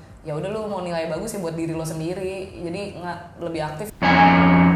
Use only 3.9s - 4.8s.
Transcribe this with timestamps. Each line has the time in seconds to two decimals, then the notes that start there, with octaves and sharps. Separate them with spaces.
4.02 F2 C#4 D#4 G#5